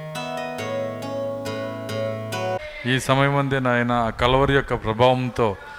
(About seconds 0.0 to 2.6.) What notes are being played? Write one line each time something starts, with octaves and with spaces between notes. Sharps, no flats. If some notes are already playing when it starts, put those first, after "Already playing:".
Already playing: D#3
B3 E5
D#5
A2 C#5
C#4
A2 B4
A2
F#3 B4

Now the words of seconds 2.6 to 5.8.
ఈ సమయం అందే నాయన ఆ కలవరి యొక్క ప్రభావంతో